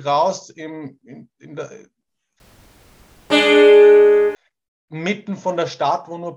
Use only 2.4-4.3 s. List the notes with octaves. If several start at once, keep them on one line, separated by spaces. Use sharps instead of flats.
G#3 D4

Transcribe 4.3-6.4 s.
mitten von der Stadt, wo nur